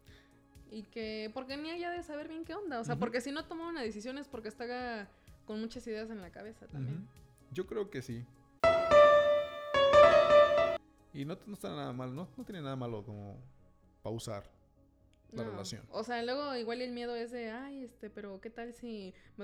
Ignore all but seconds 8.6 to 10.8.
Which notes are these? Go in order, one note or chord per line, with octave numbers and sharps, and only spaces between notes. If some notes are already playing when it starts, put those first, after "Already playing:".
E5
D5
C#5
D5
E5
D#5
D5
E5